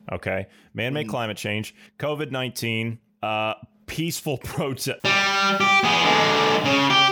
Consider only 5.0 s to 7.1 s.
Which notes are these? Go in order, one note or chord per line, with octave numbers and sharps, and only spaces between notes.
G3
G4
B3 G#4
D3 G#3
C#3
G4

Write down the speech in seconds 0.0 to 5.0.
Okay, man-made Mhm. climate change. COVID nineteen. Uh, peaceful protest.